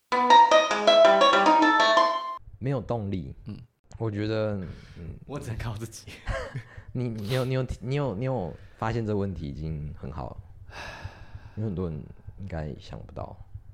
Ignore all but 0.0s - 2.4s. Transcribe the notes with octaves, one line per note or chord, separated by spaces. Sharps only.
B3
A#5
D#5
G#3
E5
G3
C#5
G3
D#4
A4
A3
C6